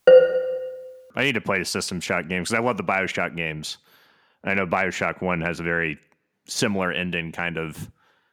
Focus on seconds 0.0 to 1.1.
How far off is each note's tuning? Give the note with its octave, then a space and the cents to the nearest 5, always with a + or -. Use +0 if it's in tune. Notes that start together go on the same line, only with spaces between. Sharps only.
C5 -30